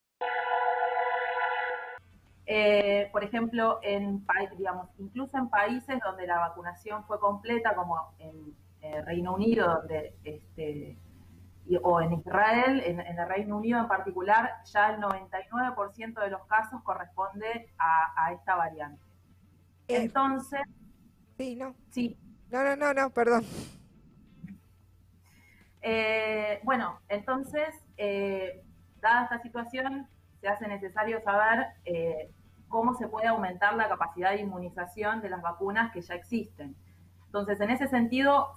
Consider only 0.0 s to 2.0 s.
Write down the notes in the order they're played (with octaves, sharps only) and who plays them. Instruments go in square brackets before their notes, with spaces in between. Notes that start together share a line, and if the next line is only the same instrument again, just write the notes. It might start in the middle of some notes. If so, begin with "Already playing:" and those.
[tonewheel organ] B4 F5 F#5 G#5 A5 B5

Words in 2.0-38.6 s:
Eh, por ejemplo, en, digamos, incluso en países donde la vacunación fue completa, como en eh, Reino Unido, donde este, o en Israel, en, el Reino Unido en particular, ya el 99% de los casos corresponde a, a esta variante. Eh, Entonces, Sí, no. Sí. No, no, no, no, perdón. Eh, bueno, entonces, eh, dada esta situación, se hace necesario saber eh, cómo se puede aumentar la capacidad de inmunización de las vacunas que ya existen. Entonces, en ese sentido,